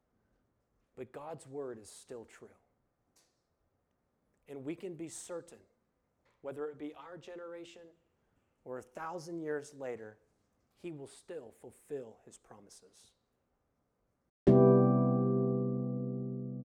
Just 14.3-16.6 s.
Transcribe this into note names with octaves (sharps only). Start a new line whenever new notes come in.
C3 G3 B3 E4 G4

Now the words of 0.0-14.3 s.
But God's word is still true. And we can be certain, whether it be our generation or a thousand years later, he will still fulfill his promises.